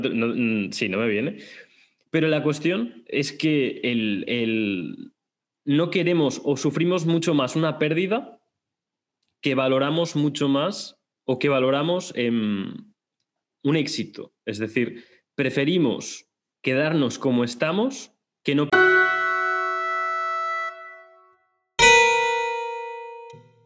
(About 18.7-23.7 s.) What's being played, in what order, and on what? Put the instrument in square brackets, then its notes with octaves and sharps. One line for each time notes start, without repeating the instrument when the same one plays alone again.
[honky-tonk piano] F#4 F#6 [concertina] E5
[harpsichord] A#4 B4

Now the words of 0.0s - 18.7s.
mm, sí, no me viene. Pero la cuestión es que el, no queremos o sufrimos mucho más una pérdida que valoramos mucho más o que valoramos em, un éxito. Es decir, preferimos quedarnos como estamos que no